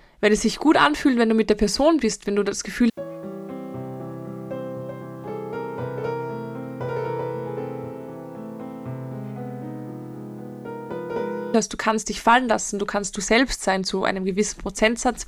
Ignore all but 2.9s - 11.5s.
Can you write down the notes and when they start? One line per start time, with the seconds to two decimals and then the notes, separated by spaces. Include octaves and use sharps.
2.97 E3 C#5
3.23 G3
3.49 C4
3.74 C3
4.00 E3
4.25 G3
4.51 C4 C5
4.76 C3
4.89 C5
5.01 E3
5.24 G#4
5.27 G3 A4
5.53 C4 A#4
5.78 C3 B4
5.98 A4
6.04 E3 A#4
6.29 A3
6.55 C4
6.80 C3 B4
6.88 A#4
6.96 A4
7.04 E3 A#4
7.19 B4
7.32 A3
7.46 G#4
7.57 C4 A4
7.83 C3
8.08 E3
8.35 A3
8.60 C4
8.85 C3
9.11 G#3
9.36 B3
9.62 D#4
9.87 F3
10.14 G#3
10.38 B3
10.64 D#4 A#4
10.90 F3 B4
11.10 A#4
11.16 G#3 B4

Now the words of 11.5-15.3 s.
hast, du kannst dich fallen lassen, du kannst du selbst sein zu einem gewissen Prozentsatz,